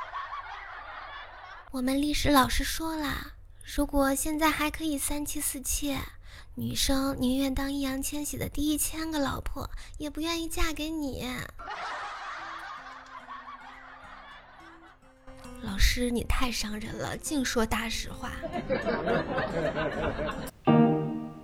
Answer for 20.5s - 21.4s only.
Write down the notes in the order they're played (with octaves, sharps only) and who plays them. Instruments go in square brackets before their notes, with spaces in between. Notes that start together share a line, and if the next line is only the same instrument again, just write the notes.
[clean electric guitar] D#3 A#3 D#4 G4